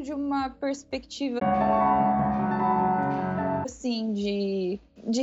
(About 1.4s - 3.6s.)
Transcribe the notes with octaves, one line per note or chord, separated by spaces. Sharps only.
C#2 C#5 F#5
C#3 E5 A5
C#6
C#3 F#5 B5
C#2
C#2
F#3
A5
F#3 F#5 B5
F#3
C#3
F#2
C#3 E5 A5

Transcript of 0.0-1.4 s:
de uma perspectiva